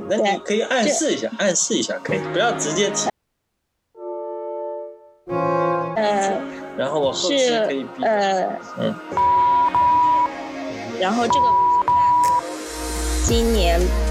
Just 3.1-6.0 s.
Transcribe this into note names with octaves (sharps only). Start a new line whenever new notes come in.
F4 A4 D5
E3 C#4 F4 C5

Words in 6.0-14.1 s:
呃，然后我后期可以比。呃，嗯。然后这个今年